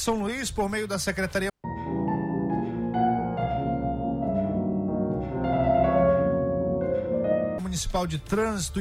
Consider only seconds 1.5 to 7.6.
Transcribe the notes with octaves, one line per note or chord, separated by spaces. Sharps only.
E2 A#5
C#3 E3 G3
E2 A5
C#3 E3 G3
A#2 G#5
F3 A#3
A#2 F#5
F3 A#3
C#2 F5
C#3 F3 A#3
C#2
C#3 F3 A#3
G2 E5
D#3 F#3 A#3
G2
D#3 F#3 A#3
C#2
C3 F3
F5
C#2 E5
E5
C3 F3 F5
C#5
F2 C#5
C#3 F#3 A#3
F2
C#3 F#3 A#3
G#2 C5
C5
F3 A#3 C5
D5
G#2 D#5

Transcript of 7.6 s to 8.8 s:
Municipal de Trânsito